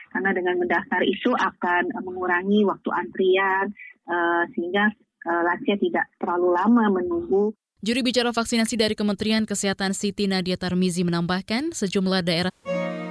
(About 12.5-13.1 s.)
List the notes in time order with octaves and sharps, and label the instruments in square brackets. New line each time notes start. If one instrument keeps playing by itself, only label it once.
[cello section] F3 A#3 D#4 C#5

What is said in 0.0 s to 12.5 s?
karena dengan mendaftar itu akan mengurangi waktu antrian, uh, sehingga uh, lansia tidak terlalu lama menunggu Juri bicara vaksinasi dari Kementerian Kesehatan Siti Nadia Tarmizi menambahkan sejumlah daerah